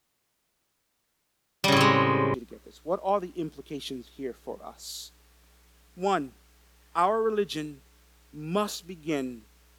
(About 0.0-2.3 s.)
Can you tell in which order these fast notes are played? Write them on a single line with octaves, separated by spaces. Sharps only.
G3 C#3 A2 C4 G#3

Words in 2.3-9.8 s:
you to get this. What are the implications here for us? One, our religion must begin